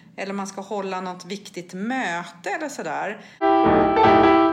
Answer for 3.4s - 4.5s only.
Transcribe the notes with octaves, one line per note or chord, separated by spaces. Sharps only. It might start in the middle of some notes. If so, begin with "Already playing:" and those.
Already playing: E4 G4
B1 B2 A3
A4
B1 B2 A3 E4 G4
E4 G4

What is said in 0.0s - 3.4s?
Eller man ska hålla något viktigt möte eller sådär.